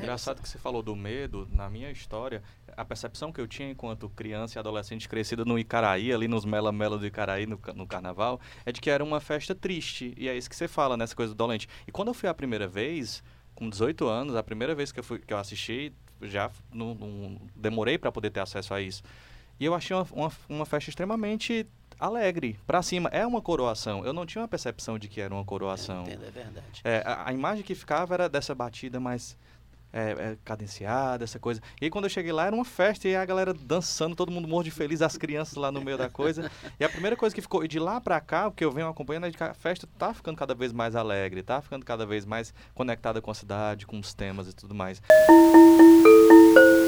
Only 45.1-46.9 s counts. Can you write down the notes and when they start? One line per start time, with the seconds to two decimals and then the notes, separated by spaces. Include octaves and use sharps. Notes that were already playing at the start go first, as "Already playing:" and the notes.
Already playing: D#5
45.29 E4
45.54 E4
45.79 E4
46.05 A4
46.30 E4
46.56 C5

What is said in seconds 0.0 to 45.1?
Engraçado que você falou do medo, na minha história, a percepção que eu tinha enquanto criança e adolescente crescida no Icaraí, ali nos Mela Mela do Icaraí, no, no carnaval, é de que era uma festa triste, e é isso que você fala, nessa coisa do dolente. E quando eu fui a primeira vez, com 18 anos, a primeira vez que eu, fui, que eu assisti, já não, não demorei para poder ter acesso a isso. E eu achei uma, uma, uma festa extremamente alegre, para cima. É uma coroação. Eu não tinha uma percepção de que era uma coroação. Entendo, é verdade. É, a, a, imagem que ficava era dessa batida mais é, é, cadenciada, essa coisa. E aí quando eu cheguei lá era uma festa e a galera dançando, todo mundo morto de feliz, as crianças lá no meio da coisa. E a primeira coisa que ficou, e de lá pra cá, o que eu venho acompanhando é que a festa tá ficando cada vez mais alegre, tá ficando cada vez mais conectada com a cidade, com os temas e tudo mais.